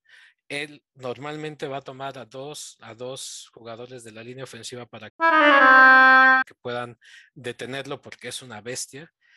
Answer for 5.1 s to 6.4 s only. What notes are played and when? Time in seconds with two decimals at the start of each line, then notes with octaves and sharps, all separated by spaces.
5.21 E4
5.31 D#4
5.41 D4
5.50 C#4
5.60 C4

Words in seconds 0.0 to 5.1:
él normalmente va a tomar a dos, a dos jugadores de la línea ofensiva para